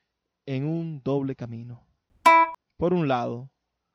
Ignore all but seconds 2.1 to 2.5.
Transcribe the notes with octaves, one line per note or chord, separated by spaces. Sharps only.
E4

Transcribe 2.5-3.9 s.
Por un lado,